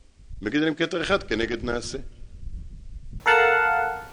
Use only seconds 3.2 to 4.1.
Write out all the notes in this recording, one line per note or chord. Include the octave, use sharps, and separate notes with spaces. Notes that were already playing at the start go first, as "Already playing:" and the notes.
A4 A#4 F5 F#5 A5